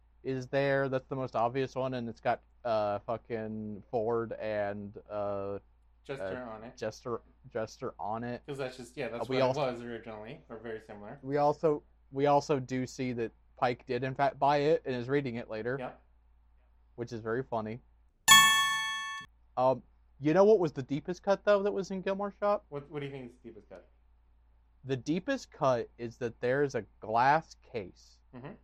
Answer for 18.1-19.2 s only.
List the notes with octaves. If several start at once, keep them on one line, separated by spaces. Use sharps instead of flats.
A5 C#6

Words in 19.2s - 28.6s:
Um, you know what was the deepest cut though that was in Gilmore's shop? what what do you think is the deepest cut? The deepest cut is that there is a glass case Mhm.